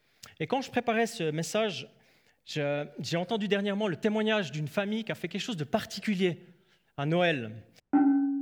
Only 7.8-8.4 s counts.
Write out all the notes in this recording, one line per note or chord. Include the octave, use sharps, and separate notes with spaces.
C#4